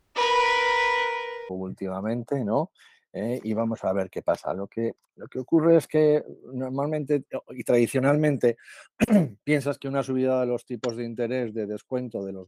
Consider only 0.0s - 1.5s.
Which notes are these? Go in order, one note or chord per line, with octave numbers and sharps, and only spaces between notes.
A#4 B4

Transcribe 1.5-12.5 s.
últimamente, ¿no? ¿eh? y vamos a ver qué pasa. Lo que, lo que ocurre es que normalmente y tradicionalmente piensas que una subida de los tipos de interés de descuento de los